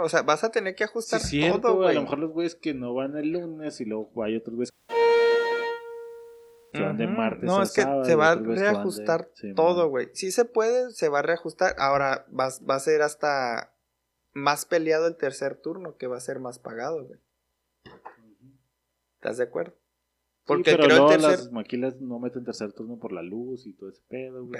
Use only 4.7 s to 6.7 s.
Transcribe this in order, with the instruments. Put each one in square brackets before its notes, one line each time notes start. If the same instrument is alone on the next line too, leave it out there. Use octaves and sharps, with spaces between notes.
[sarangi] A#4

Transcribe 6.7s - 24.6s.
que van de martes No, a es que sábado, se va a de- reajustar todo, güey. Si se puede, se va a reajustar. Ahora va, va a ser hasta más peleado el tercer turno, que va a ser más pagado, güey. ¿Estás de acuerdo? Porque sí, pero creo tercer... las maquilas no meten tercer turno por la luz y todo ese pedo, güey.